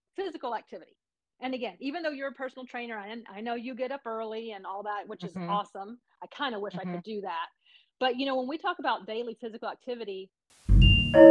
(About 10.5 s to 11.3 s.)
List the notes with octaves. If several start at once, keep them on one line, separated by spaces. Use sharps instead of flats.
G1 C2
D#3 A#3 F7
E4 C#5 D#5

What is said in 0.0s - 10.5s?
physical activity and again, even though you're a personal trainer, I, I know you get up early and all that, which is mm-hmm. awesome. I kind of wish mm-hmm. I could do that. But you know, when we talk about daily physical activity,